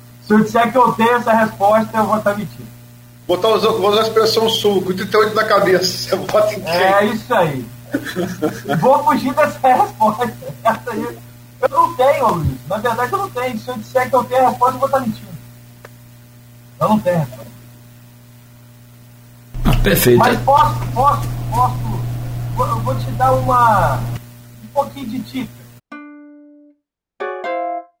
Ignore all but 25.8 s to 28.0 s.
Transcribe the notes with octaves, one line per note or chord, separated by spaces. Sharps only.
D4
F#4 G#4 C#5 D5
E4 C5 F5